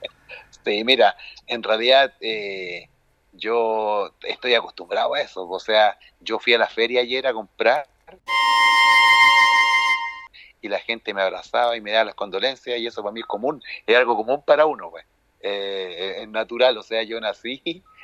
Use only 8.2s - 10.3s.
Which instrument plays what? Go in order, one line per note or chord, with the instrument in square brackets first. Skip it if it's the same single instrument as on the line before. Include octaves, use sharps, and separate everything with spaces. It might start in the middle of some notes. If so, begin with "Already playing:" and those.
[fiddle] A#5 C6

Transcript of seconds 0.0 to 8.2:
sí, mira, en realidad eh, yo estoy acostumbrado a eso. O sea, yo fui a la feria ayer a comprar